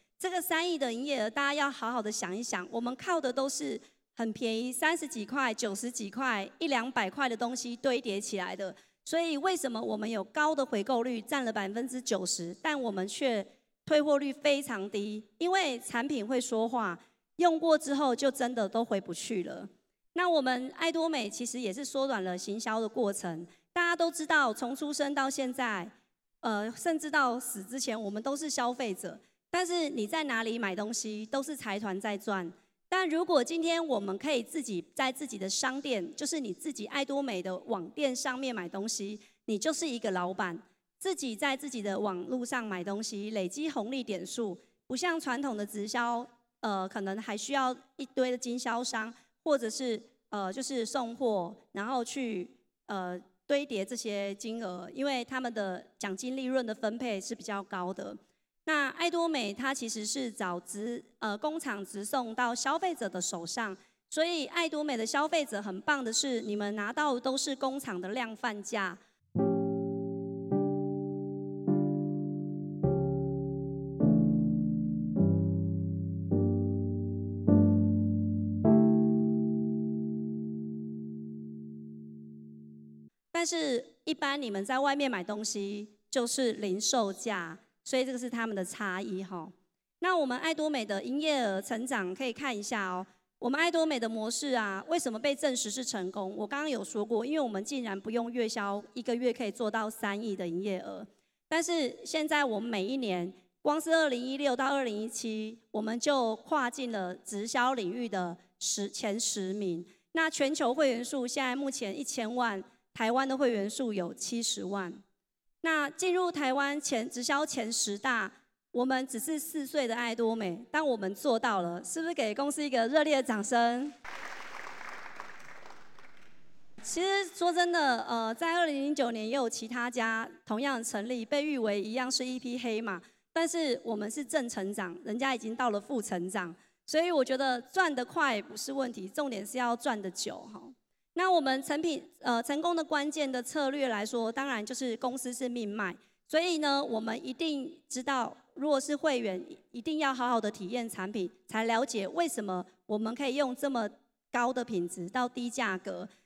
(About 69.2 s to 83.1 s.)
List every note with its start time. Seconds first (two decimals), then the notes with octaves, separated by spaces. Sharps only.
69.35 A2 F3 C#4 G4
70.51 C#3 G3 D4 G4
71.68 D3 G3 D4 F4
72.83 C#2 C#3 F3 C#4 G4
74.00 C#2 C#3 E3 A3 D4
75.16 G2 E3 G3 C#4
76.31 G2 F3 A#3 D4 G4
77.47 G2 F3 A3 D4
78.64 D3 A3 E4 G4